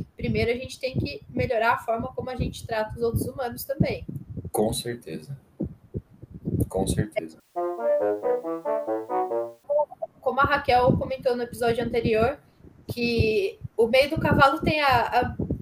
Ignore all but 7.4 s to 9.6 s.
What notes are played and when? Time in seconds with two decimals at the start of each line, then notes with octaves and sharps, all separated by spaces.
7.57 F3
7.78 A#3 D4
8.00 G#2
8.22 D#3 F#3 B3
8.44 E3
8.66 A3 D4
8.88 A2
9.09 F#3 B3 D#4 F#4
9.30 A#2